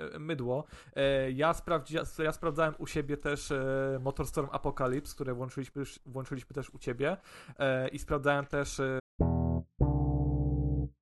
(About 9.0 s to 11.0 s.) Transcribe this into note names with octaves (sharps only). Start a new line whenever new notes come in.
E2 B2
C2 D3